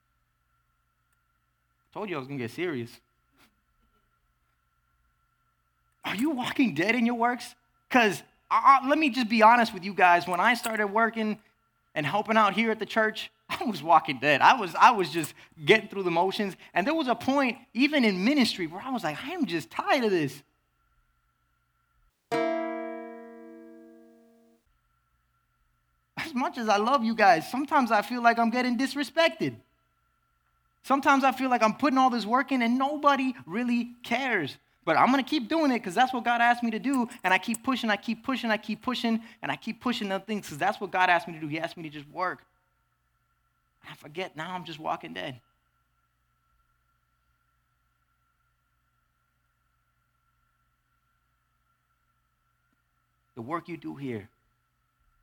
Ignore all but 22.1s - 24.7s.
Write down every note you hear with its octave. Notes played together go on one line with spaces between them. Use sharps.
A#3 E4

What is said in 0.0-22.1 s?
I told you I was going to get serious. Are you walking dead in your works? Because let me just be honest with you guys. When I started working and helping out here at the church, I was walking dead. I was, I was just getting through the motions. And there was a point, even in ministry, where I was like, I am just tired of this.